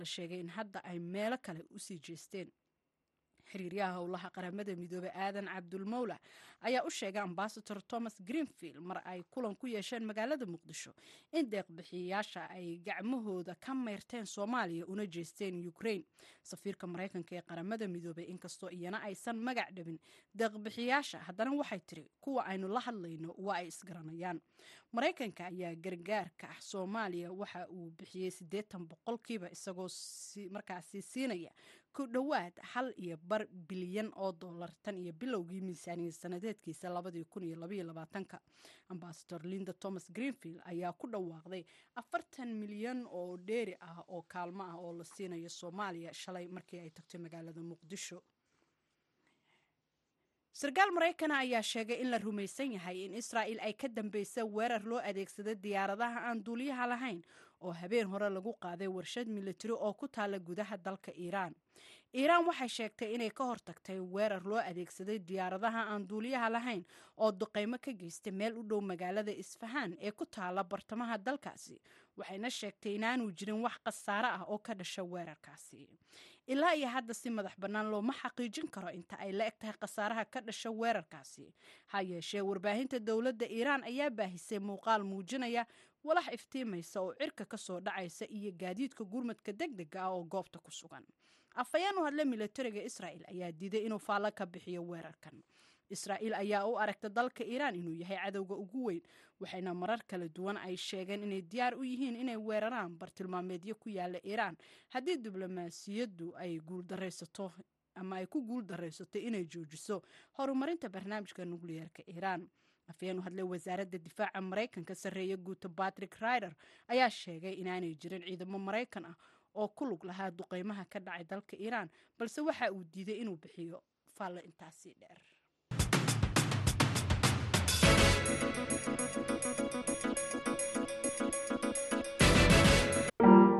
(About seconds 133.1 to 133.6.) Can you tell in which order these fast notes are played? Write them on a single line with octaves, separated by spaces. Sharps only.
A#3 G3 F3